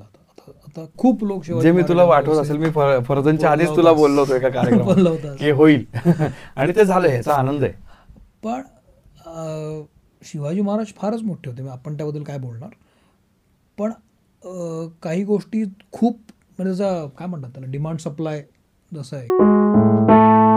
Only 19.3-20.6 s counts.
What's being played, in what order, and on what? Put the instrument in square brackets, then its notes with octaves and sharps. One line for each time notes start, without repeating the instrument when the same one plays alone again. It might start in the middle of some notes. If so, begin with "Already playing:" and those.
Already playing: [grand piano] F#4
G#3
A2
A3